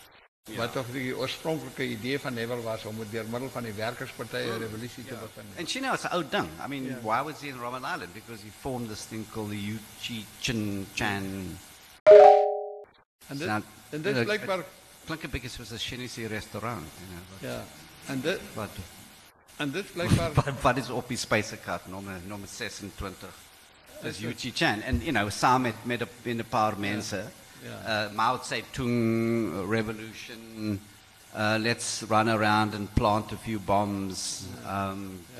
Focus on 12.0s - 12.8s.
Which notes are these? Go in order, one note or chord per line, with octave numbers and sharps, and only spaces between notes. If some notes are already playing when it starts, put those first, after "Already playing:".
G#4 D5 D#5 F#5 G5